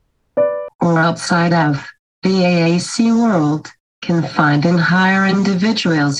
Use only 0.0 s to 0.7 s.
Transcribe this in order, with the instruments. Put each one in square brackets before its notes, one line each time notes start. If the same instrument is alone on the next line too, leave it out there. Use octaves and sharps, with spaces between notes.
[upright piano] B4 D5